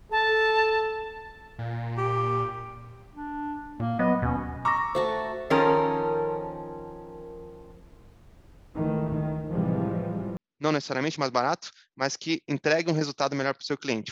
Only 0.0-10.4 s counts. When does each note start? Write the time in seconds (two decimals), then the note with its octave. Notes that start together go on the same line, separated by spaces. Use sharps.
0.12 A4 A5
1.59 A#2
1.98 G4
3.15 D4
3.80 A#2 A#3
3.99 F#3 B3 D#5
4.22 D#2 B2 C#4
4.65 A#5 C#6 D6 E6 A#6
4.95 A3 F#4 C5 A5
5.50 D#3 F3 C#4 A4 A#4
8.75 C#2 D#3 E3 A3
9.15 D#3
9.51 A2 C3 E3 F3 G3 G#3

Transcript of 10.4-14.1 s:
não necessariamente mais barato, mas que entregue um resultado melhor para o seu cliente.